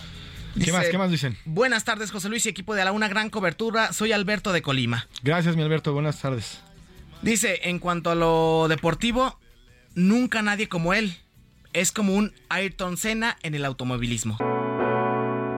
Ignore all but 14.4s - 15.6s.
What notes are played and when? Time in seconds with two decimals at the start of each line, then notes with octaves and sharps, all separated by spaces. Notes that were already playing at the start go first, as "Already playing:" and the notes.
Already playing: B2 A3 C#4 F#4 B4
14.79 B2 A3 C#4 F#4 B4